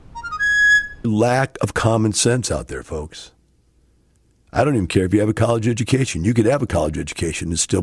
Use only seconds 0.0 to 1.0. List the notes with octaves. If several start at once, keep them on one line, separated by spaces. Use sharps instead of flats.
A#5
F6
D#6
G#6